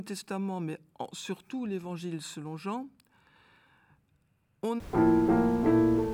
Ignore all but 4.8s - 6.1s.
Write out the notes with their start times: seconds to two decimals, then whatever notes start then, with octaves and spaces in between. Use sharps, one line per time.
4.93 A2 F3 A#3 E4
5.28 A2 F3 A#3 E4
5.63 A#2 A3 E4
5.98 A3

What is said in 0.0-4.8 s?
Testament, mais surtout l'évangile selon Jean, on